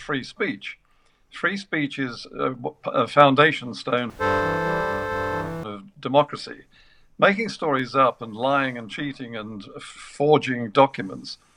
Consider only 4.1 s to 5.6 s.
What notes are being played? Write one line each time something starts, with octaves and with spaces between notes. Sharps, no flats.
G2 A4 C5
E3
G3
G2
G2
E3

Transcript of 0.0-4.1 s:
free speech. Free speech is a, a foundation stone